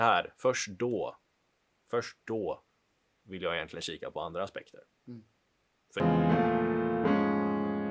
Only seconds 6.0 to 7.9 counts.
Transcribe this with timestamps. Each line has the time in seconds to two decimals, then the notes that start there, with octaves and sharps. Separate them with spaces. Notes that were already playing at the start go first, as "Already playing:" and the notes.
Already playing: E2 C#3 F3 G#3 C4
6.30 A#2 F3 A3
7.03 G#2 F3 G#3 C#4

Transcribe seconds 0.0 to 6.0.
här, först då, först då vill jag egentligen kika på andra aspekter. För